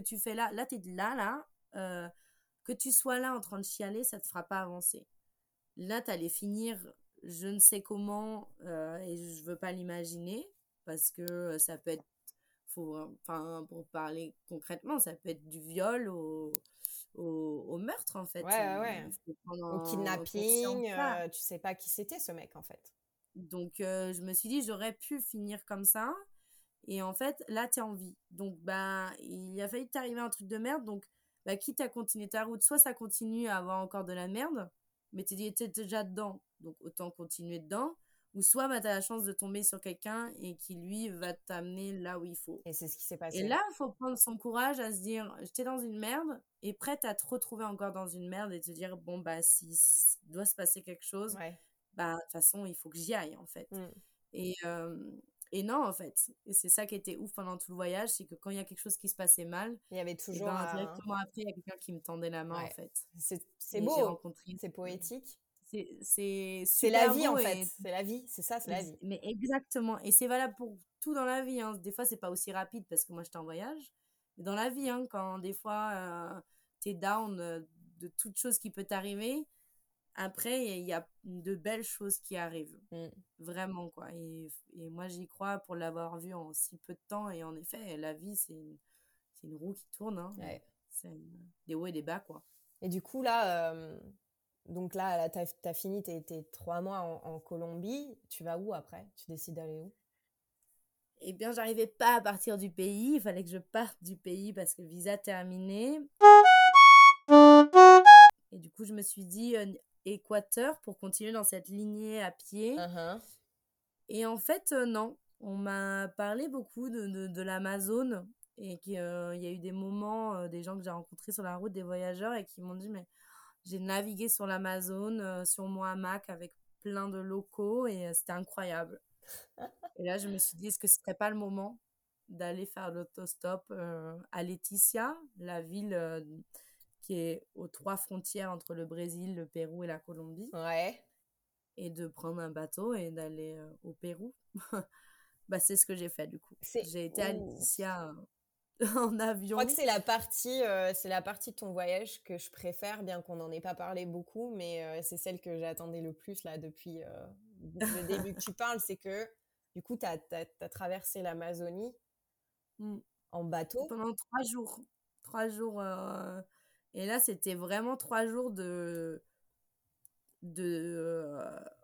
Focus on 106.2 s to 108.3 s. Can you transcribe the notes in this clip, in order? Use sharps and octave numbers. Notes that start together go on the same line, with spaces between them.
G#4
F#5
C#6
D4
F#4
G#5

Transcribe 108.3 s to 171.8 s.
Et du coup, je me suis dit euh, Équateur pour continuer dans cette lignée à pied. Uh-huh. Et en fait, euh, non. On m'a parlé beaucoup de, de, l'Amazone et qu'il euh, y a eu des moments, des gens que j'ai rencontrés sur la route, des voyageurs, et qui m'ont dit mais j'ai navigué sur l'Amazone, sur mon hamac avec plein de locaux et euh, c'était incroyable. et là, je me suis dit, est-ce que ce serait pas le moment d'aller faire l'autostop euh, à Laetitia, la ville euh, qui est aux trois frontières entre le Brésil, le Pérou et la Colombie. Ouais. Et de prendre un bateau et d'aller au Pérou. bah, c'est ce que j'ai fait du coup. J'ai été à Laetitia en avion. Je crois que c'est la partie, euh, c'est la partie de ton voyage que je préfère, bien qu'on n'en ait pas parlé beaucoup, mais euh, c'est celle que j'attendais le plus là depuis euh, le début que tu parles, c'est que du coup, tu as, traversé l'Amazonie mm. en bateau. Pendant trois jours. Trois jours. Et là, c'était vraiment trois jours de, de